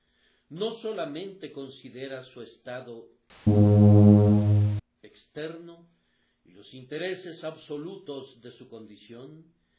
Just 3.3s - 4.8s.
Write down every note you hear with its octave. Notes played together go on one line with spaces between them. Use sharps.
G#2